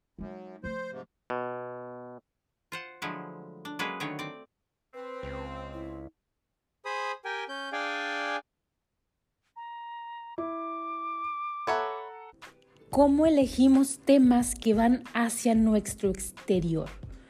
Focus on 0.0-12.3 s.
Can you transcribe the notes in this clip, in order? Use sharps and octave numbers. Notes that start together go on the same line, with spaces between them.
F#2 G#3 D#4
F3 A3 C5
G#2 C3
B2
F4 C5 F#5
D3 F3 F#3 G#3 A3 E4
D4
F#3 G#3 A#3 C#4 G#4 B4
D3 D#3 F#3 A3 C#5
C4 D5
C4 B4
C#2
E4
G#4 C5 B5 D#6
G4 A#4 G5 G#5
C#4 G6
D4 G#4 D5 F5 G5 G#5
A#5
E4 D6
A4 B4 C#5 E5 F#5 A#5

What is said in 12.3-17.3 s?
cómo elegimos temas que van hacia nuestro exterior.